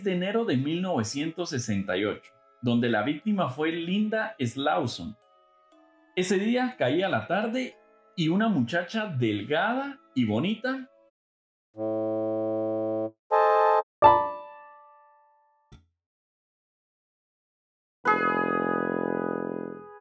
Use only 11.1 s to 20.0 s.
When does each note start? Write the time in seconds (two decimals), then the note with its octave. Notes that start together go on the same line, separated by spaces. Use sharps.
11.76 A2
13.32 A4 C5 D#5 G#5 A5
14.02 D5 A5 B5
18.05 F1 G#4 B4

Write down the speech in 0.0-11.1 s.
de enero de 1968, donde la víctima fue Linda Slauson. Ese día caía la tarde y una muchacha delgada y bonita